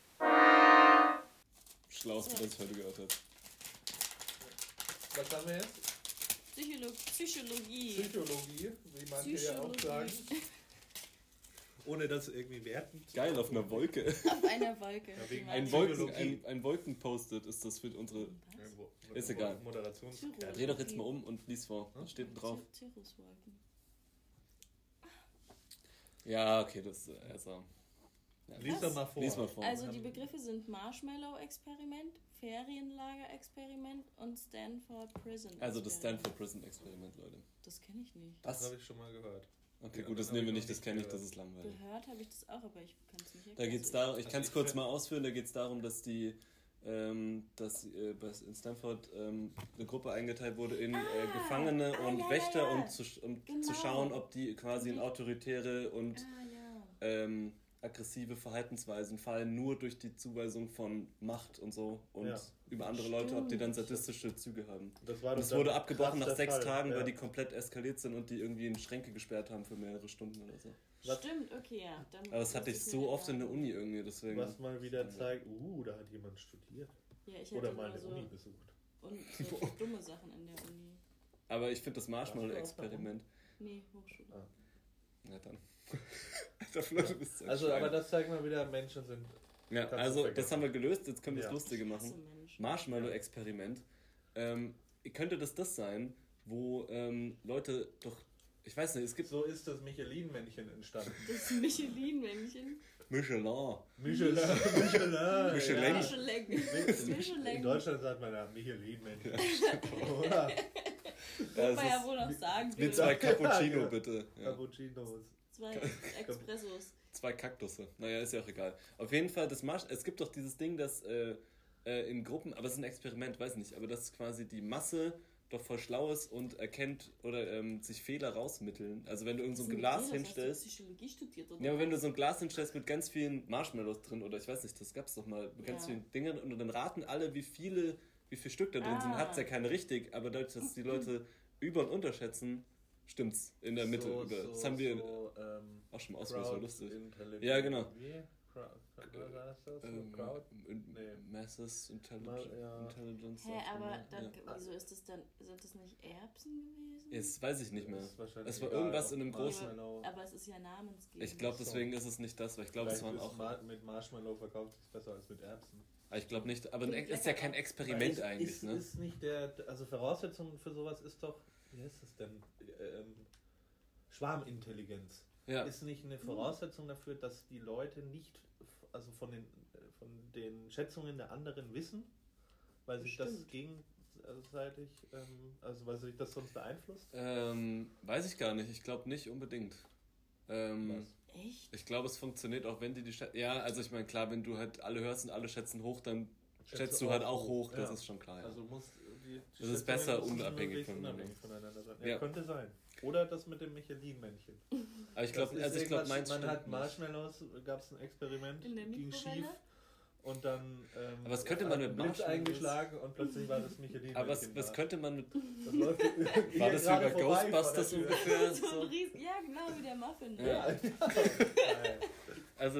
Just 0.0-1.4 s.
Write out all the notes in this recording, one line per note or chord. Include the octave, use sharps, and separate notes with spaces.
B3 D4 D#4 F4 A#4 C5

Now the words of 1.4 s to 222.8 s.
Schlauste, So. was ich heute gehört habe. Was haben wir jetzt? Psycholo Psychologie. Psychologie, wie manche ja auch Psychologie. sagen. Ohne das irgendwie werten zu Geil, auf einer Wolke. Auf einer Wolke. Ja, wegen Ein, Psychologie. Wolken, ein, ein Wolken-Postet ist das für unsere. Was? Ist egal. Moderations Tyro. Dreh doch jetzt mal um und lies vor. Was steht denn drauf? Cirruswolken. Ja, okay, das ist also. Ja, Lies doch mal vor. Lies mal vor. Also die Begriffe sind Marshmallow-Experiment, Ferienlager-Experiment und Stanford Prison. Also das Stanford Prison Experiment, Leute. Das kenne ich nicht. Das Was? habe ich schon mal gehört. Okay, Ja, gut, das nehmen wir ich nicht, das kenne ich, das ist langweilig. Gehört habe ich das auch, aber ich kann es nicht Da erklären. geht's darum, ich Also kann es kurz mal ausführen, da geht es darum, dass die ähm, dass äh, in Stanford ähm, eine Gruppe eingeteilt wurde in äh, Gefangene ah, und ja, ja, Wächter, ja. um, zu, um Genau. zu schauen, ob die quasi in autoritäre und Ah ähm, aggressive Verhaltensweisen fallen, nur durch die Zuweisung von Macht und so und Ja. über andere Leute, ob die dann Stimmt. sadistische Züge haben. Das war es wurde abgebrochen nach sechs Fall, Tagen, ja. weil die komplett eskaliert sind und die irgendwie in Schränke gesperrt haben für mehrere Stunden oder so. Was- Stimmt, okay, ja. Dann Aber das hatte ich so mir oft in der. Uni irgendwie, deswegen. Was mal wieder zeigt, uh, da hat jemand studiert. Ja, ich Oder mal eine so, Uni besucht. und so dumme Sachen in der Uni. Aber ich finde das Marshmallow-Experiment. Nee, Hochschule. Ah. Ja, dann. Alter, Flo, du bist so Also, aber das zeigt mal wieder, Menschen sind. Ja, kannst also das haben wir gelöst, jetzt können wir das Ja. Lustige Hasse machen. Marshmallow-Experiment. Ähm, könnte das das sein, wo ähm, Leute doch. Ich weiß nicht, es gibt. So ist das Michelin-Männchen entstanden. Das Michelin-Männchen. Michelin. Michelin. Michelin. Michelin. Ja. Michelin. In Michelin. Deutschland sagt man ja Michelin-Männchen. Oder? Ja, es er ist- wohl noch sagen Mit will. zwei Cappuccino, Ja. bitte. Ja. Cappuccinos. Zwei Expressos. Zwei Kaktusse. Naja, ist ja auch egal. Auf jeden Fall, das Marsch es gibt doch dieses Ding, dass äh, äh, in Gruppen, aber es ist ein Experiment, weiß nicht, aber dass quasi die Masse doch voll schlau ist und erkennt oder ähm, sich Fehler rausmitteln. Also wenn du irgend so ein Glas mit dir? hinstellst. Hast du Psychologie studiert oder Ja, aber wenn du so ein Glas hinstellst mit ganz vielen Marshmallows drin oder ich weiß nicht, das gab's doch mal, mit ganz Ja. vielen Dingen und dann raten alle, wie viele, wie viel Stück da drin sind, Ah. hat's ja keine richtig, aber dadurch, dass die Leute über- und unterschätzen, stimmt's in der Mitte. So, über. so, das haben wir so, ähm, auch schon mal ausprobiert, lustig. Ja, genau. Crowd? Ähm, Nee. Masses Intelligence. Ja. Intelligence Hä, aber dann, Ja. wieso ist das dann, sind das nicht Erbsen gewesen? Jetzt weiß ich nicht mehr. Es war egal, irgendwas in einem großen. Marshmallow- Aber es ist ja namensgebend. Ich glaube, deswegen ist es nicht das, weil ich glaube, es waren auch. Mit Marshmallow verkauft sich besser als mit Erbsen. Ich glaube nicht. Aber ein, ist ja kein Experiment ist, eigentlich, ist, ne? Ist nicht der, also Voraussetzung für sowas ist doch, wie heißt das denn? Ähm, Schwarmintelligenz. Ja. Ist nicht eine Voraussetzung dafür, dass die Leute nicht, also von den, von den Schätzungen der anderen wissen, weil sich das gegenseitig, ähm, also weil sich das sonst beeinflusst? Ähm, weiß ich gar nicht. Ich glaube nicht unbedingt. Ähm, Was? Echt? ich glaube, es funktioniert auch, wenn die die Schätze. Ja, also ich meine, klar, wenn du halt alle hörst und alle schätzen hoch, dann Schätze schätzt du halt auch auch hoch, hoch. Das ja. ist schon klar. Ja. Also muss die, die Das ist besser unabhängig voneinander. unabhängig voneinander sein. Ja, Ja. könnte sein. Oder das mit dem Michelin-Männchen. Aber ich glaube, also ich glaube, Man hat. Marshmallows, gab es ein Experiment, ging schief und dann ähm, Aber was könnte man mit Marshmallows- eingeschlagen und plötzlich war das Michelin. Aber was, was könnte man mit. das läuft War das vor Ghostbusters ungefähr? So ein ja, genau wie der Muffin. Ja. Ja, Also